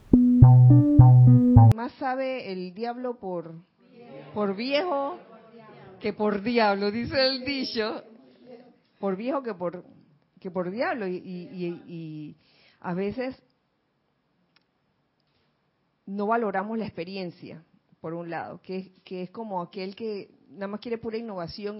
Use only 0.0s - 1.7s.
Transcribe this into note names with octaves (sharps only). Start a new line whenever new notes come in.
B3
B2
D4
B2
B3
A2